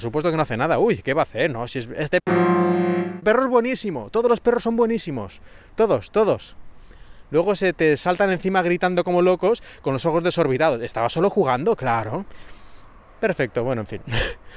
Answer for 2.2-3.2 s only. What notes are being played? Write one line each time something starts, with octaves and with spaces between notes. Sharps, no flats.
G#2 F3 F#3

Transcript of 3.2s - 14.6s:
perro es buenísimo, todos los perros son buenísimos. Todos, todos. Luego se te saltan encima gritando como locos con los ojos desorbitados. Estaba solo jugando, claro. Perfecto, bueno, en fin.